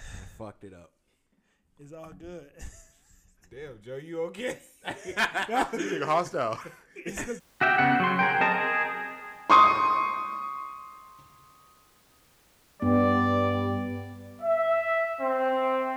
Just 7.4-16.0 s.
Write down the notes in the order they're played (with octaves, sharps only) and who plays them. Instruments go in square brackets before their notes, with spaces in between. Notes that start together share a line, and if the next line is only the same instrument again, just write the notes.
[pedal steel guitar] F#4 G4 E5 G5
C#3 B3 F#5
F#3 C6
G#4 A#4 G5
C4 A#4 D#5 A5 A#5
G#4
[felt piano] C6 C#6 D#6
[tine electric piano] G2 [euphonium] G3 [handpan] B3 [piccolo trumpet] D5
[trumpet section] E5
C4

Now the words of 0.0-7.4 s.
fucked it up. It's all good. Damn, Joe, you okay? This nigga hostile. it's because